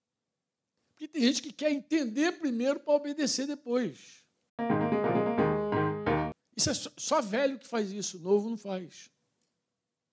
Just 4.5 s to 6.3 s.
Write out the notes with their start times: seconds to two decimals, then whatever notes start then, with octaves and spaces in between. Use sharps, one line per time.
4.59 A#3
4.69 G#2 D#3 G#3
4.81 A#3
4.92 G#3
5.03 C2 A#2 F3 A#3
5.15 G#3
5.26 A#3
5.38 D#2 D#3 G#3
5.72 G#2 D#3
6.06 D#2 D#3 A#3